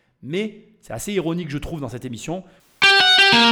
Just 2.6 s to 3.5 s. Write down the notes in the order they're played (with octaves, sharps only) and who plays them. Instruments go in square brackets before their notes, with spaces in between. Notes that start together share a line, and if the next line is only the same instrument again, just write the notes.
[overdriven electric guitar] G4
F#5
G4
A#3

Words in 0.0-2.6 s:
Mais c'est assez ironique, je trouve, dans cette émission,